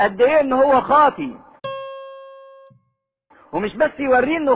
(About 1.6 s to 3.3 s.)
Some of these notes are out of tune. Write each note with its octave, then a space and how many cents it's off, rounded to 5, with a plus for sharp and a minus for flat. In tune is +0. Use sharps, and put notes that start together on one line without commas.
C#5 -45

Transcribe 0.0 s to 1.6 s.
قد إيه ان هو خاطي.